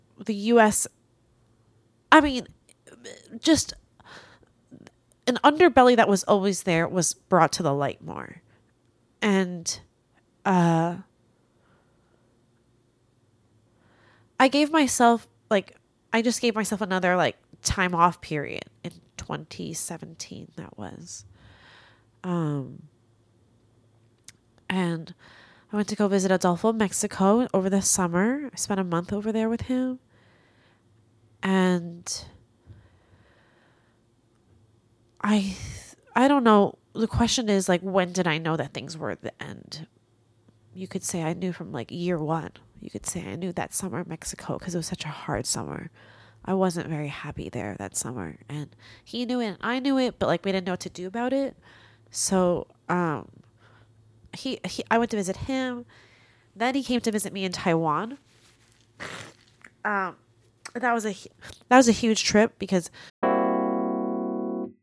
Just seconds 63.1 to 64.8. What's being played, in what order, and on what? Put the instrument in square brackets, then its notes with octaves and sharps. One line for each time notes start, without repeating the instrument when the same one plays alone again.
[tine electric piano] G3 A#3 C4 E4 F#4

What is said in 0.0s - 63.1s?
The US I mean, just an underbelly that was always there was brought to the light more. And uh I gave myself like I just gave myself another like time off period in 2017 that was um and I went to go visit Adolfo Mexico over the summer. I spent a month over there with him. And I I don't know. The question is like when did I know that things were at the end? You could say I knew from like year 1 you could say I knew that summer in Mexico because it was such a hard summer. I wasn't very happy there that summer, and he knew it, and I knew it, but like we didn't know what to do about it. So, um, he, he I went to visit him. Then he came to visit me in Taiwan. Um, that was a that was a huge trip because